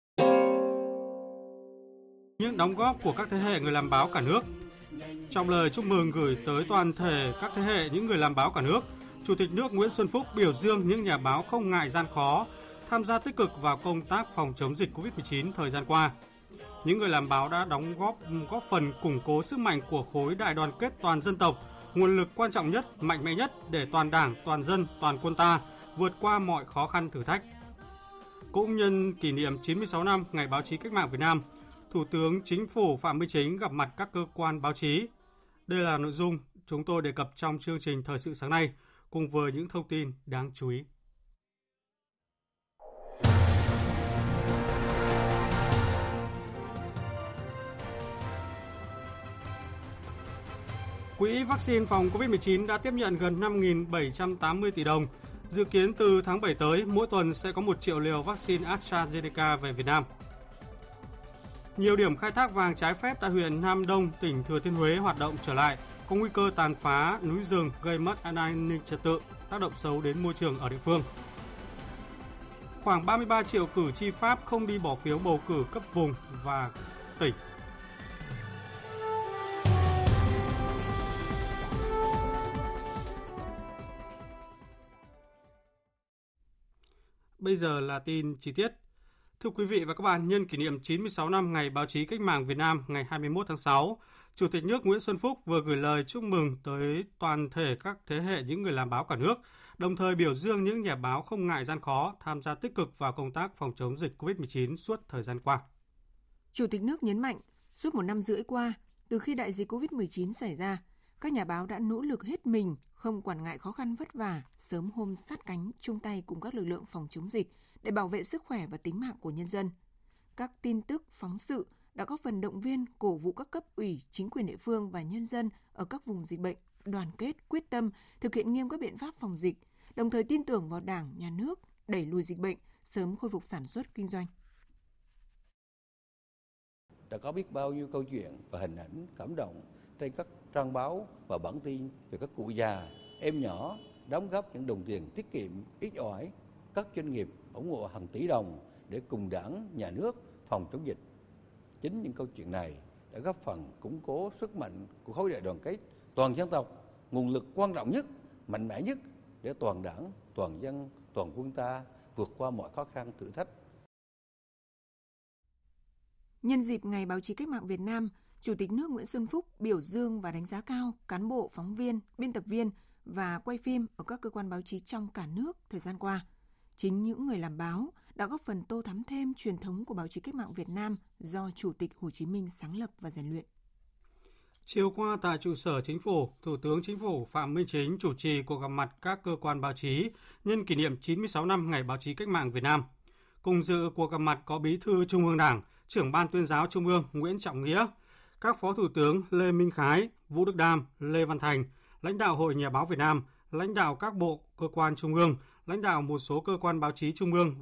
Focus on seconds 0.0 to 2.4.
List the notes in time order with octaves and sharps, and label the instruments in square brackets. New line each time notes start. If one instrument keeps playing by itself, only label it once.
[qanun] G3 A#3 C4 C#5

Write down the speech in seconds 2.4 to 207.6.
những đóng góp của các thế hệ người làm báo cả nước. Trong lời chúc mừng gửi tới toàn thể các thế hệ những người làm báo cả nước, Chủ tịch nước Nguyễn Xuân Phúc biểu dương những nhà báo không ngại gian khó, tham gia tích cực vào công tác phòng chống dịch COVID-19 thời gian qua. Những người làm báo đã đóng góp góp phần củng cố sức mạnh của khối đại đoàn kết toàn dân tộc, nguồn lực quan trọng nhất, mạnh mẽ nhất để toàn Đảng, toàn dân, toàn quân ta vượt qua mọi khó khăn thử thách. Cũng nhân kỷ niệm 96 năm Ngày Báo chí Cách mạng Việt Nam, Thủ tướng Chính phủ Phạm Minh Chính gặp mặt các cơ quan báo chí. Đây là nội dung chúng tôi đề cập trong chương trình Thời sự sáng nay, cùng với những thông tin đáng chú ý. Quỹ vaccine phòng COVID-19 đã tiếp nhận gần 5.780 tỷ đồng. Dự kiến từ tháng 7 tới, mỗi tuần sẽ có 1 triệu liều vaccine AstraZeneca về Việt Nam. Nhiều điểm khai thác vàng trái phép tại huyện Nam Đông, tỉnh Thừa Thiên Huế hoạt động trở lại, có nguy cơ tàn phá núi rừng gây mất an ninh trật tự, tác động xấu đến môi trường ở địa phương. Khoảng 33 triệu cử tri Pháp không đi bỏ phiếu bầu cử cấp vùng và tỉnh. Bây giờ là tin chi tiết. Thưa quý vị và các bạn, nhân kỷ niệm 96 năm Ngày Báo chí Cách mạng Việt Nam ngày 21 tháng 6, Chủ tịch nước Nguyễn Xuân Phúc vừa gửi lời chúc mừng tới toàn thể các thế hệ những người làm báo cả nước, đồng thời biểu dương những nhà báo không ngại gian khó tham gia tích cực vào công tác phòng chống dịch COVID-19 suốt thời gian qua. Chủ tịch nước nhấn mạnh, suốt một năm rưỡi qua, từ khi đại dịch COVID-19 xảy ra, các nhà báo đã nỗ lực hết mình, không quản ngại khó khăn vất vả, sớm hôm sát cánh chung tay cùng các lực lượng phòng chống dịch để bảo vệ sức khỏe và tính mạng của nhân dân. Các tin tức, phóng sự đã góp phần động viên, cổ vũ các cấp ủy, chính quyền địa phương và nhân dân ở các vùng dịch bệnh đoàn kết, quyết tâm thực hiện nghiêm các biện pháp phòng dịch, đồng thời tin tưởng vào Đảng, Nhà nước đẩy lùi dịch bệnh, sớm khôi phục sản xuất kinh doanh. Đã có biết bao nhiêu câu chuyện và hình ảnh cảm động trên các trang báo và bản tin về các cụ già, em nhỏ đóng góp những đồng tiền tiết kiệm ít ỏi, các doanh nghiệp ủng hộ hàng tỷ đồng để cùng đảng, nhà nước phòng chống dịch. Chính những câu chuyện này đã góp phần củng cố sức mạnh của khối đại đoàn kết toàn dân tộc, nguồn lực quan trọng nhất, mạnh mẽ nhất để toàn đảng, toàn dân, toàn quân ta vượt qua mọi khó khăn thử thách. Nhân dịp Ngày Báo chí Cách mạng Việt Nam, Chủ tịch nước Nguyễn Xuân Phúc biểu dương và đánh giá cao cán bộ, phóng viên, biên tập viên và quay phim ở các cơ quan báo chí trong cả nước thời gian qua. Chính những người làm báo đã góp phần tô thắm thêm truyền thống của báo chí cách mạng Việt Nam do Chủ tịch Hồ Chí Minh sáng lập và rèn luyện. Chiều qua tại trụ sở chính phủ, Thủ tướng Chính phủ Phạm Minh Chính chủ trì cuộc gặp mặt các cơ quan báo chí nhân kỷ niệm 96 năm Ngày Báo chí Cách mạng Việt Nam. Cùng dự cuộc gặp mặt có Bí thư Trung ương Đảng, trưởng Ban tuyên giáo Trung ương Nguyễn Trọng Nghĩa, các Phó Thủ tướng Lê Minh Khái, Vũ Đức Đam, Lê Văn Thành, lãnh đạo Hội Nhà báo Việt Nam, lãnh đạo các bộ, cơ quan trung ương, lãnh đạo một số cơ quan báo chí trung ương